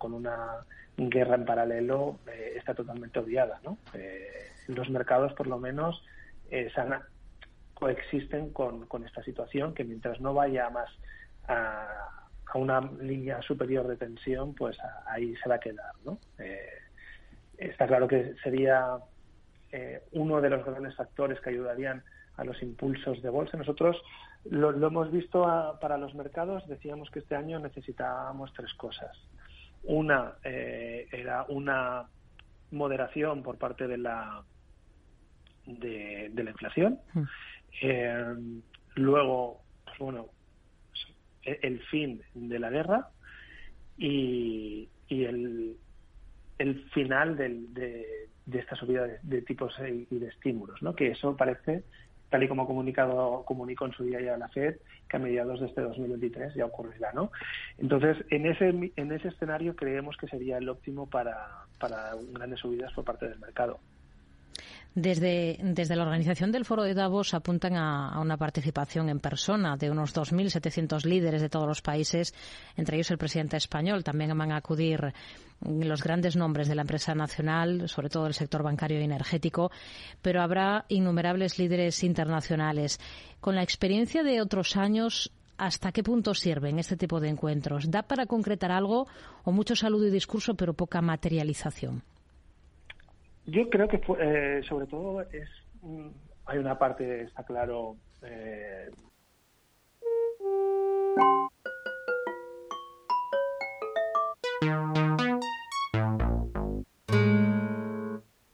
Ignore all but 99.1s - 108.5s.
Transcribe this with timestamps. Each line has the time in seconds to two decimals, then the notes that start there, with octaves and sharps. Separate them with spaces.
100.03 A#4
100.42 G4
101.17 C#4 G5 C6
101.66 C5
101.86 C5
102.08 B4
102.27 F4
102.71 C#6
103.10 B5
103.33 C#5
103.61 G5
103.82 A4
103.96 E5
104.15 D6
104.44 B4
104.62 D#3
104.95 D#3
105.19 B3
105.42 A#5
105.72 C#6
105.94 A2
106.20 A#1
106.55 G#1
107.08 A2 G#3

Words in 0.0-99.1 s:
con una guerra en paralelo eh, está totalmente obviada ¿no? Eh, los mercados por lo menos eh, coexisten con, con esta situación, que mientras no vaya más a, a una línea superior de tensión, pues ahí se va a quedar, ¿no? Eh, está claro que sería eh, uno de los grandes factores que ayudarían a los impulsos de bolsa. Nosotros lo, hemos visto para los mercados, decíamos que este año necesitábamos tres cosas. Una eh, era una moderación por parte de la de, la inflación. Mm. Eh, luego, pues bueno, el fin de la guerra y, y el, el final del, de, de, esta subida de, tipos y de estímulos, ¿no? Que eso parece, tal y como comunicado, comunicó en su día ya la FED, que a mediados de este 2023 ya ocurrirá, ¿no? Entonces, en ese, en ese escenario creemos que sería el óptimo para, para grandes subidas por parte del mercado. Desde, desde la organización del Foro de Davos apuntan a, una participación en persona de unos 2.700 líderes de todos los países, entre ellos el presidente español. También van a acudir los grandes nombres de la empresa nacional, sobre todo el sector bancario y energético, pero habrá innumerables líderes internacionales. Con la experiencia de otros años, ¿hasta qué punto sirven este tipo de encuentros? ¿Da para concretar algo o mucho saludo y discurso, pero poca materialización? Yo creo que eh, sobre todo es hay una parte, está claro, eh,